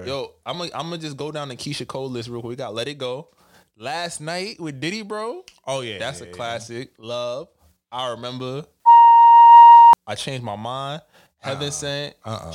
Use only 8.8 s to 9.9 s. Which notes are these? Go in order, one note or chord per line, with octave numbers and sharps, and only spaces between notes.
A#5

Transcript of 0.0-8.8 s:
Yo, I'm gonna I'm gonna just go down the Keyshia Cole list real quick. We got Let It Go. Last night with Diddy, bro. oh yeah, That's yeah, a yeah. classic. Love. I remember.